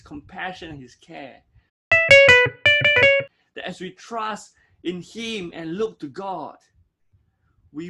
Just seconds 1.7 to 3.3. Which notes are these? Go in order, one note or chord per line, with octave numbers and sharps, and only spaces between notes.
E5
C#5
B4
D5
D5
B4
C#5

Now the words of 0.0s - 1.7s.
compassion and His care.